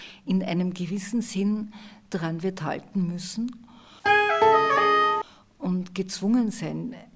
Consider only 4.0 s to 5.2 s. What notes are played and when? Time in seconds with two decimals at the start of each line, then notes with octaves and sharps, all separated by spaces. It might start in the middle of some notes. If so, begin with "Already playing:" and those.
4.06 G#4 G#5
4.30 E5
4.42 A4
4.54 D#5
4.70 C#5
4.77 G#4 D#5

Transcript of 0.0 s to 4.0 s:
in einem gewissen Sinn daran wird halten müssen